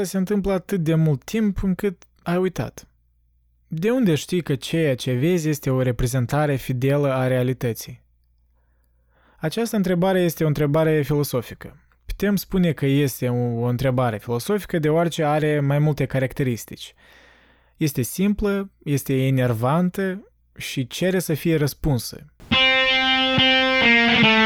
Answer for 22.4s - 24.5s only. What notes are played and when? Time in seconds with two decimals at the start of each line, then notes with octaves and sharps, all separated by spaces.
22.53 C4
23.38 C4
23.81 A#3
24.08 B3
24.16 A#3
24.23 A3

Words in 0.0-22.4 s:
se întâmplă atât de mult timp încât ai uitat. De unde știi că ceea ce vezi este o reprezentare fidelă a realității? Această întrebare este o întrebare filosofică. Putem spune că este o, întrebare filosofică deoarece are mai multe caracteristici. Este simplă, este enervantă și cere să fie răspunsă